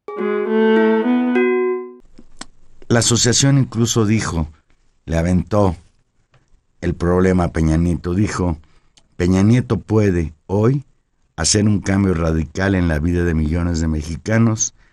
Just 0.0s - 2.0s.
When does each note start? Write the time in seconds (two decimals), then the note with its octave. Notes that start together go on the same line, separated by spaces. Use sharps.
0.08 G#4
0.18 G#3 F#4
0.48 A3
0.76 E4
1.05 B3
1.35 F#4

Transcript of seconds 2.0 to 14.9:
La asociación incluso dijo, le aventó el problema a Peña Nieto, dijo, Peña Nieto puede hoy hacer un cambio radical en la vida de millones de mexicanos